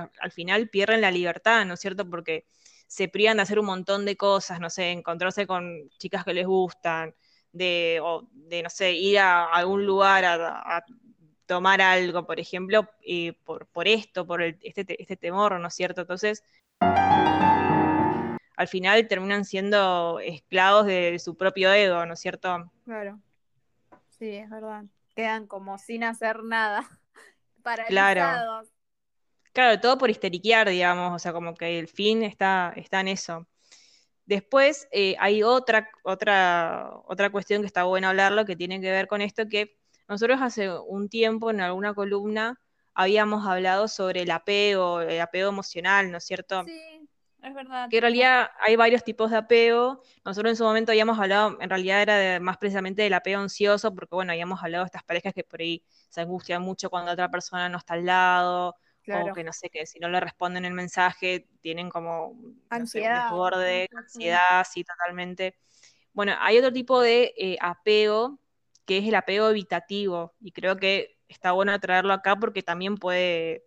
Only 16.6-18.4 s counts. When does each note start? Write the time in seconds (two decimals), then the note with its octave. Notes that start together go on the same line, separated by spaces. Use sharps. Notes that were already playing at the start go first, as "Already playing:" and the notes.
16.81 F#2 F5
16.96 G5
17.10 D#3 G#5
17.15 F#3
17.26 A#5
17.40 F#2 A5
17.69 D#3 F#3
17.99 A#2